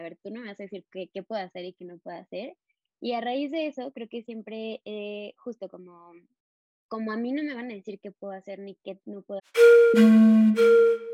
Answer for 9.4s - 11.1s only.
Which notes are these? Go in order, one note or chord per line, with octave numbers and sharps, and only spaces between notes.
A#4
A3
A#4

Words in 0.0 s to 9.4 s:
ver, tú no me vas a decir qué, qué puedo hacer y qué no puedo hacer, y a raíz de eso, creo que siempre, eh, justo como, como a mí no me van a decir qué puedo hacer ni qué no puedo